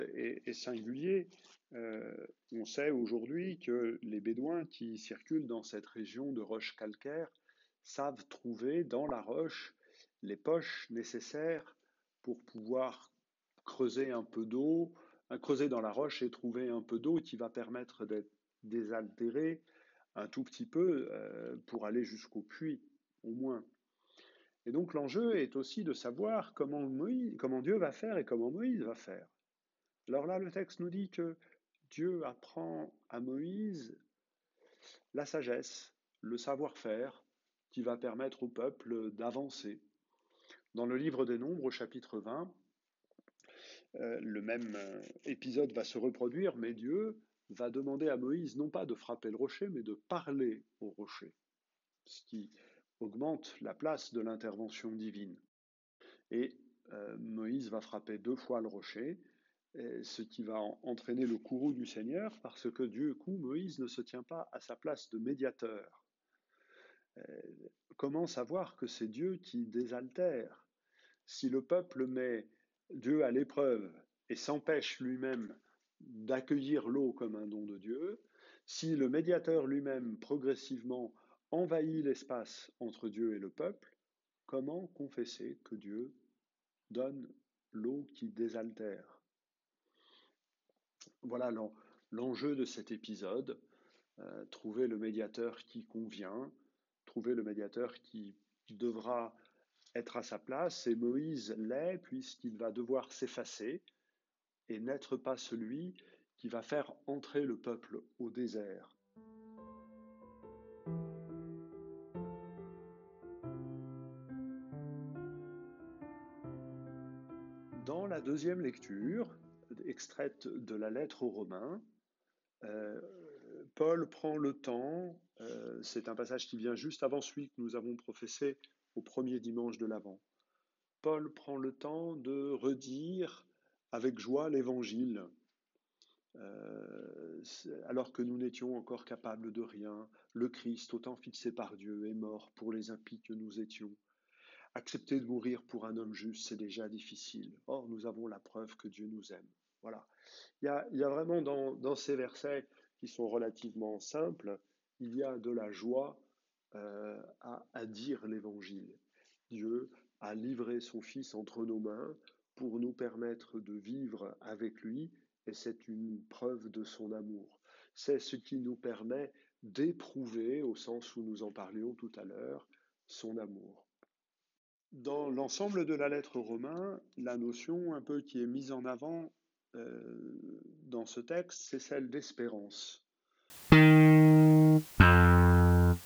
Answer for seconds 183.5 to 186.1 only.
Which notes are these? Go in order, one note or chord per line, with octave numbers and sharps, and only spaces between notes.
D#3
F2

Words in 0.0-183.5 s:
est, singulier. Euh, on sait aujourd'hui que les Bédouins qui circulent dans cette région de roches calcaires savent trouver dans la roche les poches nécessaires pour pouvoir creuser un peu d'eau, creuser dans la roche et trouver un peu d'eau qui va permettre d'être désaltéré un tout petit peu euh, pour aller jusqu'au puits, au moins. Et donc l'enjeu est aussi de savoir comment, Dieu va faire et comment Moïse va faire. Alors là, le texte nous dit que Dieu apprend à Moïse la sagesse, le savoir-faire qui va permettre au peuple d'avancer. Dans le livre des Nombres, chapitre 20, euh, le même euh, épisode va se reproduire, mais Dieu va demander à Moïse non pas de frapper le rocher, mais de parler au rocher, ce qui augmente la place de l'intervention divine. Et euh, Moïse va frapper deux fois le rocher, ce qui va entraîner le courroux du Seigneur, parce que Dieu coup, Moïse ne se tient pas à sa place de médiateur. comment savoir que c'est Dieu qui désaltère? Si le peuple met Dieu à l'épreuve et s'empêche lui-même d'accueillir l'eau comme un don de Dieu, si le médiateur lui-même progressivement envahit l'espace entre Dieu et le peuple, comment confesser que Dieu donne l'eau qui désaltère? Voilà l'enjeu de cet épisode, euh, trouver le médiateur qui convient, trouver le médiateur qui devra être à sa place, et Moïse l'est puisqu'il va devoir s'effacer et n'être pas celui qui va faire entrer le peuple au désert. Deuxième lecture, extraite de la lettre aux Romains, euh, Paul prend le temps Euh, c'est un passage qui vient juste avant celui que nous avons professé au premier dimanche de l'Avent. Paul prend le temps de redire avec joie l'Évangile, euh, alors que nous n'étions encore capables de rien. Le Christ, autant fixé par Dieu, est mort pour les impies que nous étions. Accepter de mourir pour un homme juste, c'est déjà difficile. Or, nous avons la preuve que Dieu nous aime. Voilà. Il y a, vraiment dans, ces versets qui sont relativement simples, il y a de la joie euh, à dire l'évangile. Dieu a livré son Fils entre nos mains pour nous permettre de vivre avec lui, et c'est une preuve de son amour. C'est ce qui nous permet d'éprouver, au sens où nous en parlions tout à l'heure, son amour. Dans l'ensemble de la lettre romain, la notion un peu qui est mise en avant euh, dans ce texte, c'est celle d'espérance.